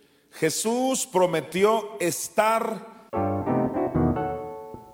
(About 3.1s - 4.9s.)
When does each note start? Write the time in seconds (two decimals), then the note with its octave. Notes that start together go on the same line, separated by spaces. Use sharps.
3.13 G2 G3 F4 G4 A4 C#5
3.46 C3 E3 A3 B3 D#4 G4
3.74 C4 D4 E4 F#4
3.95 E2 B2 D#3 F#5
4.16 A4 C#5 F#5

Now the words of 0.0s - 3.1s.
Jesús prometió estar